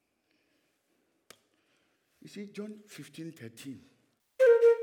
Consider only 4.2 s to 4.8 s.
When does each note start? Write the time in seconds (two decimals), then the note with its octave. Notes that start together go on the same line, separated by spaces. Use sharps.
4.40 C5
4.47 A#4
4.61 A#4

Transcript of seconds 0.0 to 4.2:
You see, John 15, 13.